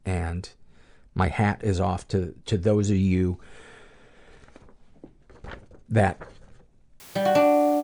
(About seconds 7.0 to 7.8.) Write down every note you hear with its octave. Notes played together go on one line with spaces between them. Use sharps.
G3
F#4
D4